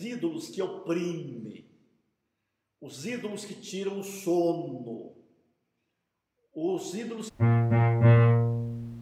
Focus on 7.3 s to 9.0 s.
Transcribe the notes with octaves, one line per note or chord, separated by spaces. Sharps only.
A#2
A#2
A#2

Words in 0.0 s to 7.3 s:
ídolos que oprimem, os ídolos que tiram o sono, os ídolos